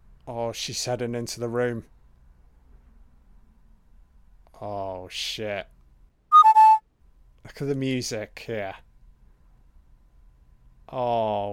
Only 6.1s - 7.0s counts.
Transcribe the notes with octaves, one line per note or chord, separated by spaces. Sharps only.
D#6
A5
A5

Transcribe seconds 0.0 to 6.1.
Oh, she's heading into the room. Oh shit.